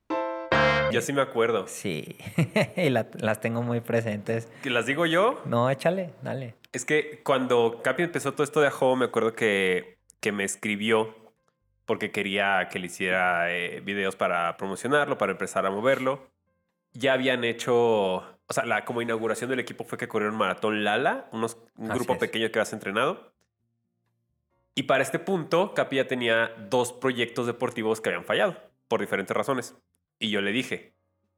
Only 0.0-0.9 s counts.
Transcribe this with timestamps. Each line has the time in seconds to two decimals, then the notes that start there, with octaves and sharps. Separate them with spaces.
0.10 E4 C5 A5
0.52 D2 A#3 C5 E6 G6 G#6 A#6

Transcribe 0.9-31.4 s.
Yo sí me acuerdo. Sí, y las tengo muy presentes. ¿Que las digo yo? No, échale, dale. Es que cuando Capi empezó todo esto de Ajo, me acuerdo que, que me escribió porque quería que le hiciera eh, videos para promocionarlo, para empezar a moverlo. Ya habían hecho o sea, la como inauguración del equipo fue que corrieron maratón Lala, unos, un grupo pequeño que has entrenado. Y para este punto, Capi ya tenía dos proyectos deportivos que habían fallado por diferentes razones. Y yo le dije,